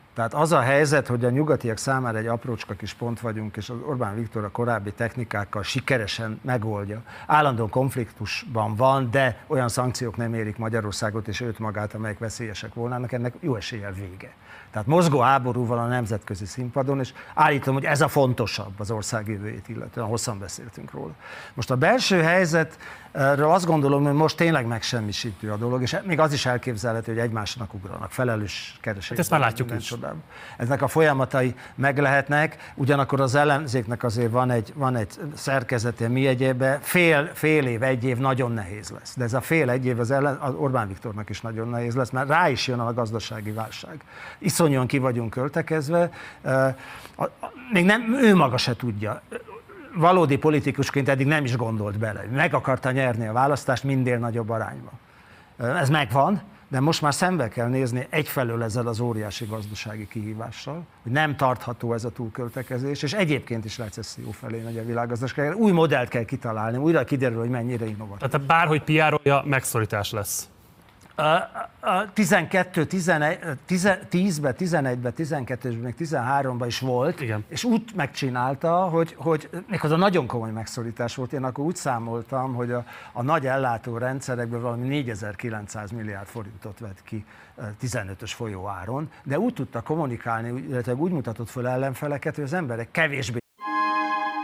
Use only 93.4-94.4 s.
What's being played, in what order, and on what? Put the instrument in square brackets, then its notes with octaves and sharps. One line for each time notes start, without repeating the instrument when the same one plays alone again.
[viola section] D#4 C6 [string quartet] G#5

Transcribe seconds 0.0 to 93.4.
Tehát az a helyzet, hogy a nyugatiak számára egy aprócska kis pont vagyunk, és az Orbán Viktor a korábbi technikákkal sikeresen megoldja. Állandó konfliktusban van, de olyan szankciók nem érik Magyarországot és őt magát, amelyek veszélyesek volnának, ennek jó eséllyel vége. Tehát mozgó háború van a nemzetközi színpadon, és állítom, hogy ez a fontosabb az ország jövőjét illetően, hosszan beszéltünk róla. Most a belső helyzetről azt gondolom, hogy most tényleg megsemmisítő a dolog, és még az is elképzelhető, hogy egymásnak ugranak, felelős keresés. Hát ezt már látjuk is. Csodában. Eznek a folyamatai meg lehetnek, ugyanakkor az ellenzéknek azért van egy, van egy szerkezete, mi egyébben fél, fél év, egy év nagyon nehéz lesz. De ez a fél, egy év az, ellen, az Orbán Viktornak is nagyon nehéz lesz, mert rá is jön a gazdasági válság iszonyan ki vagyunk költekezve, még nem, ő maga se tudja. Valódi politikusként eddig nem is gondolt bele. Meg akarta nyerni a választást mindél nagyobb arányban. Ez megvan, de most már szembe kell nézni egyfelől ezzel az óriási gazdasági kihívással, hogy nem tartható ez a túlköltekezés, és egyébként is recesszió felé megy a világgazdaság. Új modellt kell kitalálni, újra kiderül, hogy mennyire innovatív. Tehát bárhogy piárolja, megszorítás lesz. 12, 10-ben, 11-ben, 12-ben, még 13-ban is volt, Igen. és úgy megcsinálta, hogy, hogy méghozzá nagyon komoly megszorítás volt. Én akkor úgy számoltam, hogy a, a nagy ellátó rendszerekből valami 4900 milliárd forintot vett ki 15-ös folyóáron, de úgy tudta kommunikálni, illetve úgy mutatott föl ellenfeleket, hogy az emberek kevésbé